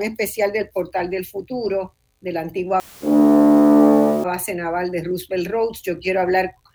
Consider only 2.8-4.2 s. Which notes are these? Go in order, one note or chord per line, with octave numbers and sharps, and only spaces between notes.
D2